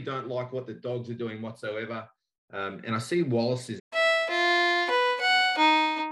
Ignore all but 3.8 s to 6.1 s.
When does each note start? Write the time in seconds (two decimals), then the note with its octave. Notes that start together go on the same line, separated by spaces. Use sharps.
3.94 E5
4.30 F4
4.90 B4
5.21 F#5
5.58 D#4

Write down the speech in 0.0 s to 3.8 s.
don't like what the dogs are doing whatsoever. Um, and I see Wallace is